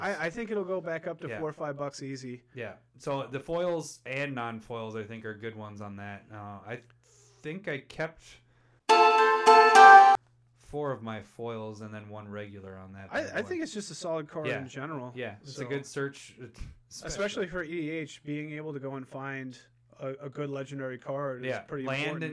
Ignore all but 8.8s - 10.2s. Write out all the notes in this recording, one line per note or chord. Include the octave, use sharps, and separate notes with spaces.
F4 A4 A5
C5
F4 A4 A5
G4 C5 G5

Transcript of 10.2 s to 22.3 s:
four of my foils and then one regular on that. I, I think it's just a solid card Yeah. in general. yeah, it's So- a good search, especially for EDH, being able to go and find a, a good legendary card yeah, is pretty land important.